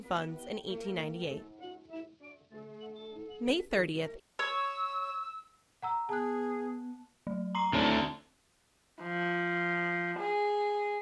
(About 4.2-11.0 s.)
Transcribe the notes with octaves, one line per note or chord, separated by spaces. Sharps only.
C#5 E6
F#5 A#5 E6
B3 G#4 A5 F#6
F#3
A#5 C6 C7
D2 D3 C4 E4 C#5
F3
G#4